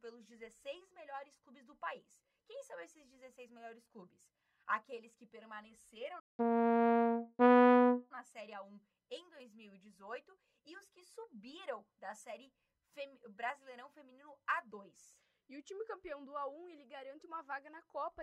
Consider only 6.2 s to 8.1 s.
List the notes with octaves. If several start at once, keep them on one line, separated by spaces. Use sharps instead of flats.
A#3
B3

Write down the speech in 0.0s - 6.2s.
pelos 16 melhores clubes do país. Quem são esses 16 melhores clubes? Aqueles que permaneceram